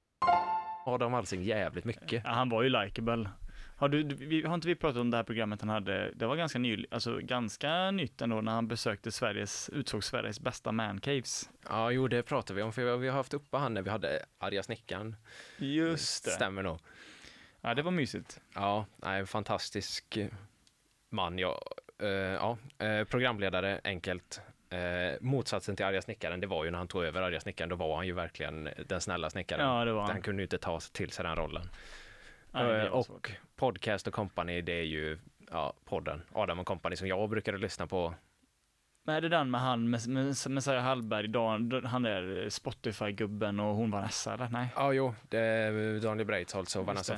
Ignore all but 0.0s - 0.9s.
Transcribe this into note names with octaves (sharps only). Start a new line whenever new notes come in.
C6
F5
A5